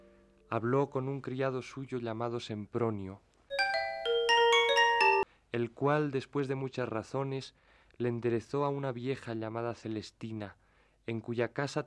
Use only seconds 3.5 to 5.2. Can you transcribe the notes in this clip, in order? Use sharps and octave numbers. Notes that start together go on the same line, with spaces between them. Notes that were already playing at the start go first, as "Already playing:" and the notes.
Already playing: C#5
G5 G6
E5
A#4
A#5 A#6
A#4
C#6 C#7
C#5
A#5 A#6
G4 A5 A6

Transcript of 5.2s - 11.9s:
el cual, después de muchas razones, le enderezó a una vieja llamada Celestina, en cuya casa